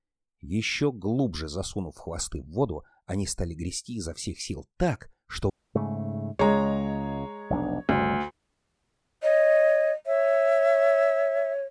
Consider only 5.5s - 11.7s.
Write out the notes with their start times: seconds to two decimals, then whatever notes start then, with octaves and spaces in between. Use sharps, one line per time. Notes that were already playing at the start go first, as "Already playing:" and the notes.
5.75 G#2 C#3 A3
6.39 C#2 G#3 C#5 A#5
7.50 F1 B1 D4
7.89 G1 D2 C#3 G3
9.23 C#5 D#5
10.06 C#5 E5